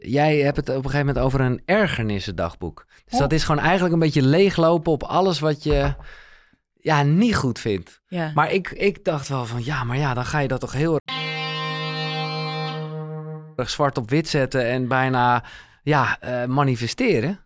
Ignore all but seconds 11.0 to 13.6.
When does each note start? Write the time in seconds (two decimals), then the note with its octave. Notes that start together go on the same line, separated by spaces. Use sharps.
11.09 D#3 C4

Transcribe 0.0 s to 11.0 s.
Jij hebt het op een gegeven moment over een ergernissen-dagboek. Dus Oh. dat is gewoon eigenlijk een beetje leeglopen op alles wat je ja, niet goed vindt. Ja. Maar ik, ik dacht wel van, ja, maar ja, dan ga je dat toch heel